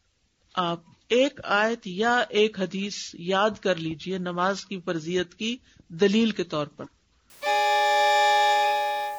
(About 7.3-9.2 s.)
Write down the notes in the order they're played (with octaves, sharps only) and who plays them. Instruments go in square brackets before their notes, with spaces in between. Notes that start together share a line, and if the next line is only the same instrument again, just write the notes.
[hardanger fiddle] G#4 D5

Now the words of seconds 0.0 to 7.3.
آپ ایک آیت یا ایک حدیث یاد کر لیجیے نماز کی فرضیت کی دلیل کے طور پر۔